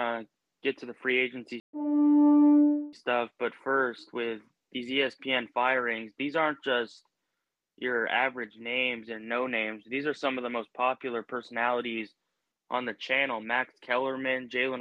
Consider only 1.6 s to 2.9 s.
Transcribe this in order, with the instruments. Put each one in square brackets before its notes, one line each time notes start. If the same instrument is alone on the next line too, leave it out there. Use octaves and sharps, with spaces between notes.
[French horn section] D4